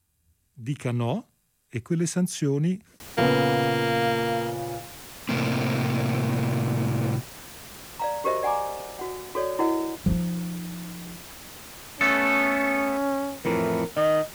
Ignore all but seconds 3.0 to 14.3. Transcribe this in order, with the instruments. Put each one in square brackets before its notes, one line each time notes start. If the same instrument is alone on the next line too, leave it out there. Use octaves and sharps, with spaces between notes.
[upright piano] A#2 C#3 B3 [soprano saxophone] A#3
[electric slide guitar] A2 C3 A#3 C4
[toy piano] D5 F5 A#5
F#4 G4 A#4 C5 D#5 E5
D5 F#5 G#5 A#5 D6
F#4 F#5
F#4 A4 C#5 D5
E4 F#4 A#4 D#5 F#5
[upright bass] F3 D#4
[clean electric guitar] A3 B3 A4 [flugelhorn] C#4
[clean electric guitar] F2 A2 E3 [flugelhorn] A#4
[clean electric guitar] D#3 [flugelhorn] D#5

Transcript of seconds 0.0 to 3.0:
dica no e quelle sanzioni